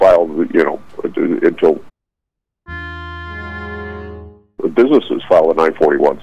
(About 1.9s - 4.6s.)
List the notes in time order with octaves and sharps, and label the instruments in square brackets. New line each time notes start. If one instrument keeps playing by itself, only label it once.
[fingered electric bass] E2 B3 D4 [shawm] F4
[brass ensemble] G#2 F#3 G#3